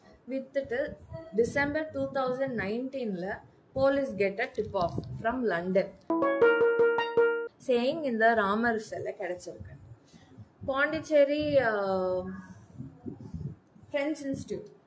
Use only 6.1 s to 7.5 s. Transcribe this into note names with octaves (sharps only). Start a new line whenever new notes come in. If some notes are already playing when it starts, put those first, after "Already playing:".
Already playing: E4
C#5
A#4
A#4
A#4
A#5
A#4